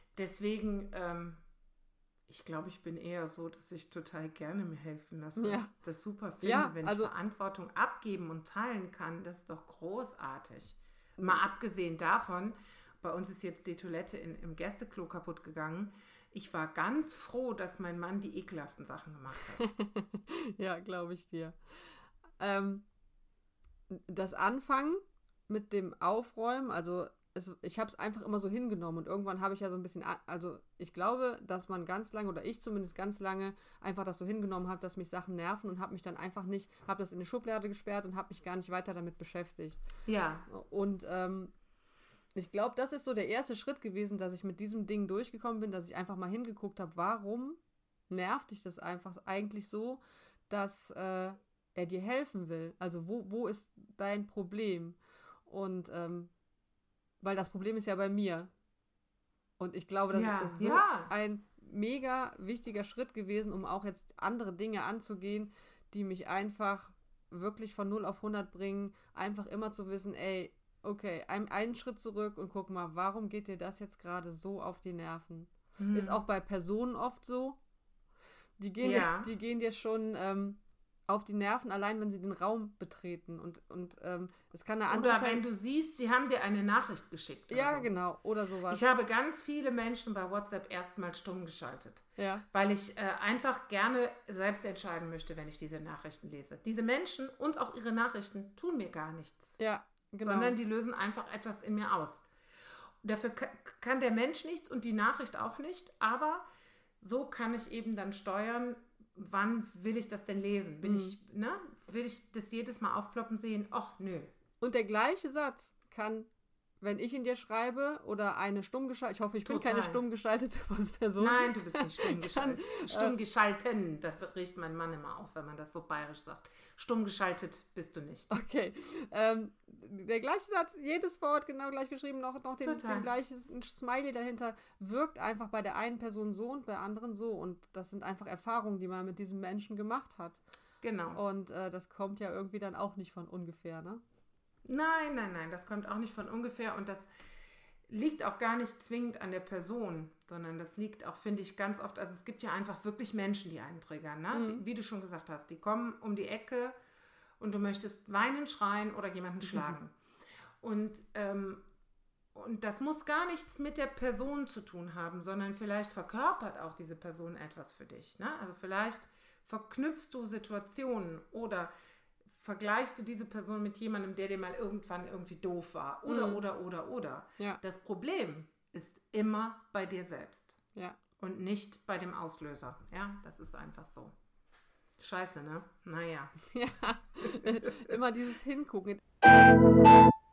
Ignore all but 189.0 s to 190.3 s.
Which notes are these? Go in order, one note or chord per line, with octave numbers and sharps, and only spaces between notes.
E2 B2 A3 E4 B4 G5
A5